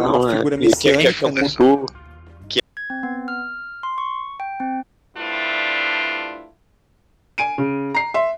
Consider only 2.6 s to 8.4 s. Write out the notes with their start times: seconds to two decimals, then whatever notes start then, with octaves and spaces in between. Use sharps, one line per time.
2.77 G#6
2.90 C4
3.03 B3
3.28 F6
3.83 C6
3.98 C#6
4.40 G5
4.60 C4
5.16 G2 C3 A3 D4 E4 F4
7.38 G#5 D7 D#7
7.58 C#3
7.95 A#5 C7
8.14 E5 C6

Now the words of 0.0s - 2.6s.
Não, uma é, figura que, que, que, é- messiânica, que é um né? futuro. Que